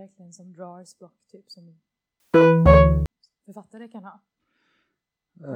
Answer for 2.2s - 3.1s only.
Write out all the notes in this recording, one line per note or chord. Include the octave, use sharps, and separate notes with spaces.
E3 B4
D2 C#5